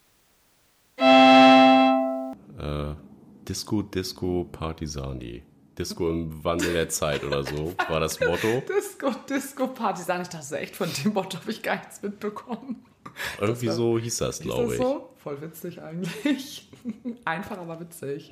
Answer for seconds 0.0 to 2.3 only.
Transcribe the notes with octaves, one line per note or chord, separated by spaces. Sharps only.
C4 E5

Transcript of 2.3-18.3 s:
Äh, Disco, Disco, Partisani. Disco im Wandel der Zeit oder so, war das Motto. Disco, Disco, Partisan. Ich dachte echt, von dem Motto habe ich gar nichts mitbekommen. Irgendwie war, so hieß das, glaube ich. So? Voll witzig eigentlich. Einfach, aber witzig.